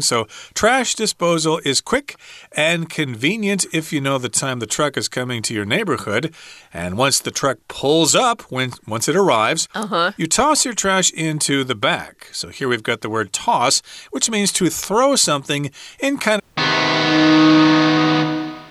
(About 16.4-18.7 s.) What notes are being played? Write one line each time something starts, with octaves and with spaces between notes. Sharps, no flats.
C3 D#3 B3
D#4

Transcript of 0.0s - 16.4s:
So trash disposal is quick and convenient if you know the time the truck is coming to your neighborhood. And once the truck pulls up, when once it arrives, uh -huh. you toss your trash into the back. So here we've got the word toss, which means means to throw something in kind